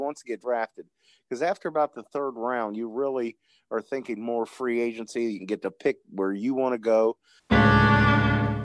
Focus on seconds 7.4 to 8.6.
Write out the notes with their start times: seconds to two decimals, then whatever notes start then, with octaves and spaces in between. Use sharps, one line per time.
7.51 D1 C#2 C#4 D4 B6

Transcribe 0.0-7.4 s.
wants to get drafted because after about the third round, you really are thinking more free agency. You can get to pick where you want to go.